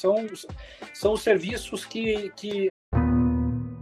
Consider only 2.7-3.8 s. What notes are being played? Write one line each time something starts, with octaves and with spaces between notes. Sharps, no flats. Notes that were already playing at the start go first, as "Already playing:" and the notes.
D#2 A#2 B3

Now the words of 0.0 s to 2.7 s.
São, são os serviços que, que